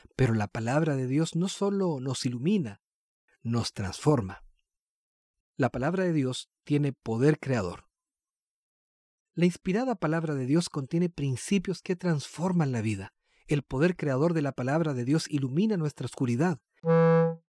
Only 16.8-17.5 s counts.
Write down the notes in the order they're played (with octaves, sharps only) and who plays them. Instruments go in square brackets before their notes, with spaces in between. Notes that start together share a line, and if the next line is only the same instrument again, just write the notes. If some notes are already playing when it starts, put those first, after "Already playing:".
[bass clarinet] E3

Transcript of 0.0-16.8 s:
pero la palabra de Dios no solo nos ilumina, nos transforma. La palabra de Dios tiene poder creador. La inspirada palabra de Dios contiene principios que transforman la vida. El poder creador de la palabra de Dios ilumina nuestra oscuridad,